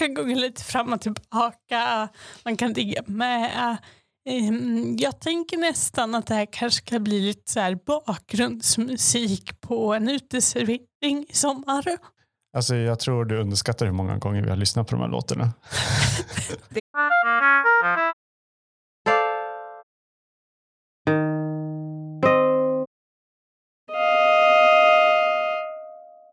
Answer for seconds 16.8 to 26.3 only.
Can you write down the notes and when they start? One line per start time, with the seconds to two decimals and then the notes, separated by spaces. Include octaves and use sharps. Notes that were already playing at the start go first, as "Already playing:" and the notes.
16.97 D4
17.10 F5
17.24 A#3
17.41 C#4
17.65 A#4
17.82 F3
17.96 E4
19.06 A4 C5 D5 F5
21.07 D#3
22.23 C4 D#5
23.93 D#5 F5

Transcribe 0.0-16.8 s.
kan gunga lite fram och tillbaka, man kan digga med. Ehm, jag tänker nästan att det här kanske kan bli lite så här bakgrundsmusik på en uteservering i sommar. Alltså jag tror du underskattar hur många gånger vi har lyssnat på de här låtarna. Det